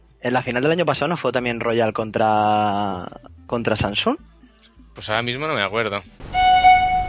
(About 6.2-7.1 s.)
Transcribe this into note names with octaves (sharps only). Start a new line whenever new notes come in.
F#5